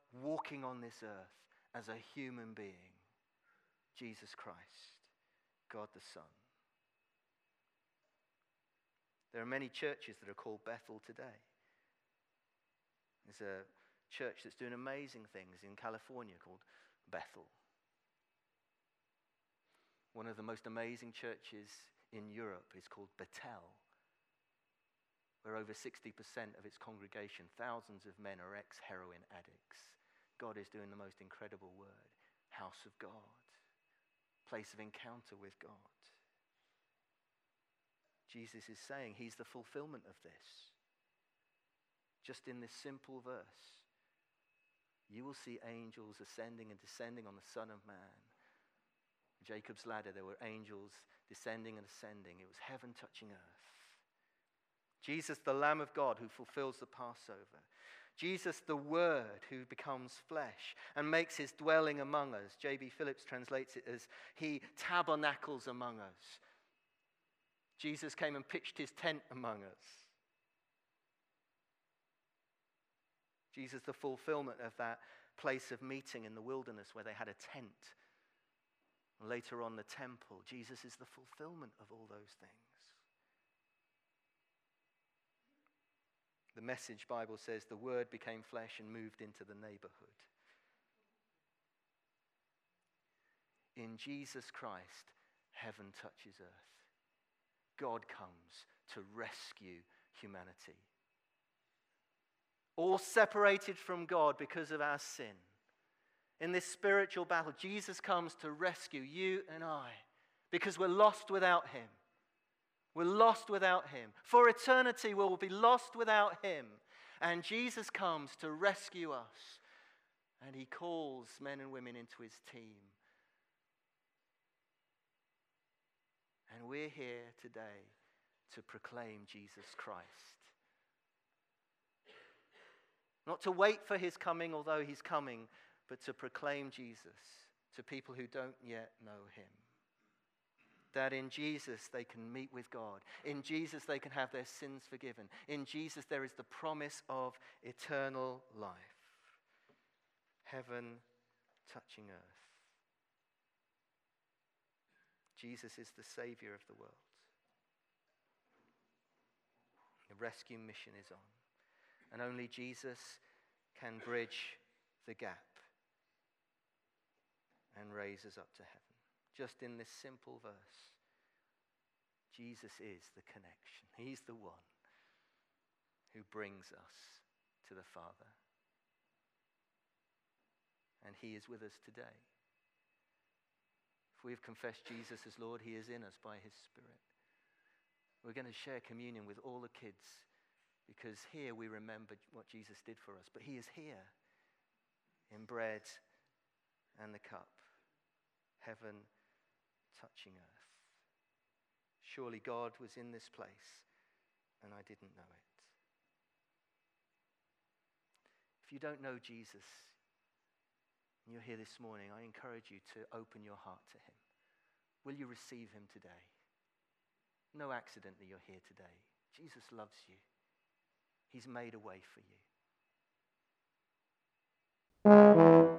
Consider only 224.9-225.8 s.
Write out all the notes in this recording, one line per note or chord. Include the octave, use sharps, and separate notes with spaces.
G#3
E3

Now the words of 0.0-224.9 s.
walking on this earth as a human being, Jesus Christ, God the Son. There are many churches that are called Bethel today. There's a church that's doing amazing things in California called Bethel. One of the most amazing churches in Europe is called Bethel, where over 60% of its congregation, thousands of men, are ex heroin addicts. God is doing the most incredible word house of God, place of encounter with God. Jesus is saying he's the fulfillment of this. Just in this simple verse, you will see angels ascending and descending on the Son of Man. Jacob's ladder, there were angels descending and ascending. It was heaven touching earth. Jesus, the Lamb of God who fulfills the Passover. Jesus, the Word who becomes flesh and makes his dwelling among us. J.B. Phillips translates it as he tabernacles among us. Jesus came and pitched his tent among us. Jesus, the fulfillment of that place of meeting in the wilderness where they had a tent. Later on, the temple. Jesus is the fulfillment of all those things. The message Bible says the word became flesh and moved into the neighborhood. In Jesus Christ, heaven touches earth. God comes to rescue humanity. All separated from God because of our sin. In this spiritual battle, Jesus comes to rescue you and I because we're lost without Him. We're lost without Him. For eternity, we'll be lost without Him. And Jesus comes to rescue us. And He calls men and women into His team And we're here today to proclaim Jesus Christ. Not to wait for his coming, although he's coming, but to proclaim Jesus to people who don't yet know him. That in Jesus they can meet with God. In Jesus they can have their sins forgiven. In Jesus there is the promise of eternal life. Heaven touching earth. Jesus is the Savior of the world. The rescue mission is on. And only Jesus can bridge the gap and raise us up to heaven. Just in this simple verse, Jesus is the connection. He's the one who brings us to the Father. And He is with us today. If we've confessed Jesus as Lord, He is in us by His Spirit. We're going to share communion with all the kids because here we remember what Jesus did for us. But He is here in bread and the cup, heaven touching earth. Surely God was in this place and I didn't know it. If you don't know Jesus, and you're here this morning, I encourage you to open your heart to Him. Will you receive Him today? No accident that you're here today. Jesus loves you, He's made a way for you.